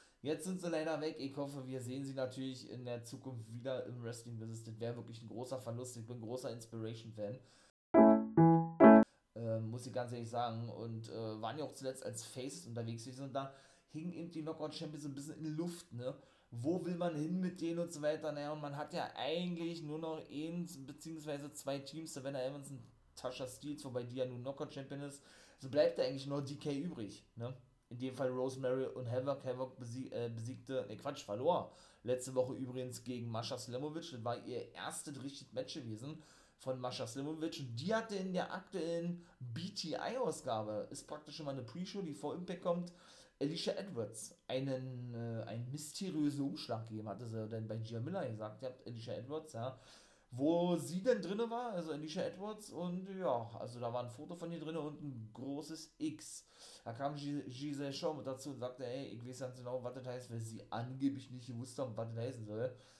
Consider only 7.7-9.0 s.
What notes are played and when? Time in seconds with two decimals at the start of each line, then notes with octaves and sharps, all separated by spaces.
7.94 A3 C#4 E4
8.37 E3
8.80 A3 C#4 E4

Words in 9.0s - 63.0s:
Äh, muss ich ganz ehrlich sagen. Und äh, waren ja auch zuletzt als Faces unterwegs. Und da hingen eben die Knockout Champions ein bisschen in Luft. Ne? Wo will man hin mit denen und so weiter? Naja, und man hat ja eigentlich nur noch eins bzw. zwei Teams. Savannah Evans und Tasha Steels, wobei die ja nun Knockout Champion ist so bleibt da eigentlich nur DK übrig. Ne? In dem Fall Rosemary und Havoc. Havoc besieg, äh, besiegte, ne Quatsch, verlor. Letzte Woche übrigens gegen Mascha Slimovic. Das war ihr erstes richtiges Match gewesen von Mascha Slimovic. Und die hatte in der aktuellen BTI-Ausgabe, ist praktisch mal eine Pre-Show, die vor Impact kommt, Alicia Edwards einen, äh, einen mysteriösen Umschlag gegeben, hatte sie dann bei Gia Miller gesagt, habt Alicia Edwards, ja, wo sie denn drin war, also Alicia Edwards und ja, also da war ein Foto von ihr drin und ein großes X. Da kam Giselle mit dazu und sagte, ey, ich weiß ganz genau, was das heißt, weil sie angeblich nicht gewusst haben, was das heißen soll.